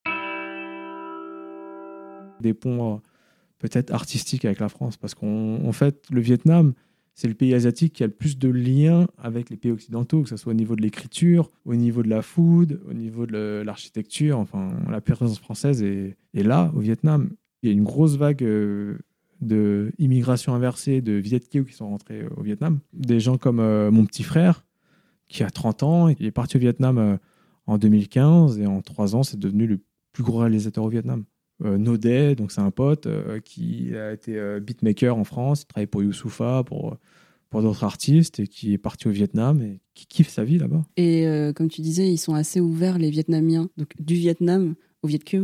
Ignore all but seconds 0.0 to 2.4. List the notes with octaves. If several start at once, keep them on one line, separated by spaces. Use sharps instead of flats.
G3 E4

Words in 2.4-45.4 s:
des ponts peut-être artistiques avec la France. Parce qu'en fait, le Vietnam, c'est le pays asiatique qui a le plus de liens avec les pays occidentaux, que ce soit au niveau de l'écriture, au niveau de la food, au niveau de l'architecture. Enfin, la présence française est, là, au Vietnam. Il y a une grosse vague euh, de immigration inversée de Viet qui sont rentrés au Vietnam. Des gens comme euh, mon petit frère, qui a 30 ans, il est parti au Vietnam euh, en 2015 et en 3 ans, c'est devenu le plus gros réalisateur au Vietnam. Euh, Nodet, donc c'est un pote euh, qui a été euh, beatmaker en France, il travaille pour Youssoufa, pour, pour d'autres artistes et qui est parti au Vietnam et qui kiffe sa vie là-bas. Et comme tu disais, ils sont assez ouverts, les Vietnamiens, donc du Vietnam au Viet.